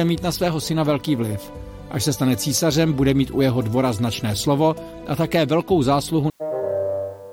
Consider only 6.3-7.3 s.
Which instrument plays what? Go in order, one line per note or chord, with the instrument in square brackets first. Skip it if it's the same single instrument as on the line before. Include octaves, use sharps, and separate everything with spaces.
[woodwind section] D#3
C3
G2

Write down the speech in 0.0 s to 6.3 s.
mít na svého syna velký vliv– Až se stane císařem, bude mít u jeho dvora značné slovo a také velkou zásluhu